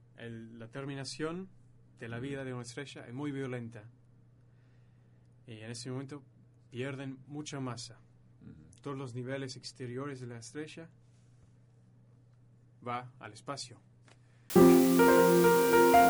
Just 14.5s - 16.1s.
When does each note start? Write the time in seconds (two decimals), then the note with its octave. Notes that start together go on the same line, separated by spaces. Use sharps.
14.55 F3 C4 F4 G4
14.99 A#4
15.08 C5
15.17 A#4
15.44 A#4
15.73 A#4
15.94 F5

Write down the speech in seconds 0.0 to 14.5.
el- la terminación de la vida de una estrella es muy violenta. Y en ese momento pierden mucha masa. Todos los niveles exteriores de la estrella va al espacio.